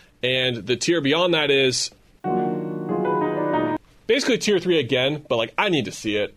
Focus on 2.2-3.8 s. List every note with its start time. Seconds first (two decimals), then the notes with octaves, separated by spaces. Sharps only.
2.24 D#3 F#3 A#3 D4 F4 F#4
2.89 D#3 F#3 B3 F4 G#4
3.05 B4
3.21 D#4
3.37 D4
3.53 A#2 G#3 B3 D#4 F4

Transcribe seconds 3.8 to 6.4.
basically tier three again, but like I need to see it.